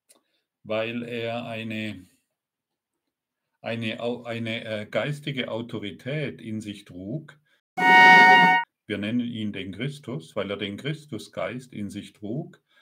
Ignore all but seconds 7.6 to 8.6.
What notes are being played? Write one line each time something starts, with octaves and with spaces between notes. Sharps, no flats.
F#5 A#5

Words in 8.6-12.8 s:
Wir nennen ihn den Christus, weil er den Christusgeist in sich trug